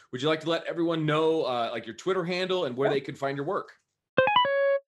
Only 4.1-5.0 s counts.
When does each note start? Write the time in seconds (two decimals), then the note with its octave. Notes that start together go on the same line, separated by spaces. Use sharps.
4.18 C5
4.27 G#5
4.36 B5
4.45 C#5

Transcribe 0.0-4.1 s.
Would you like to let everyone know uh, like your Twitter handle and where they can find your work?